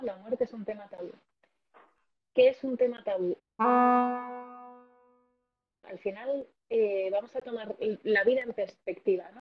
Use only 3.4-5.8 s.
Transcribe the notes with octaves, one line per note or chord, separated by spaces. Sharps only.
A3
B3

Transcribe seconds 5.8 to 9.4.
Al final eh, vamos a tomar la vida en perspectiva, ¿no?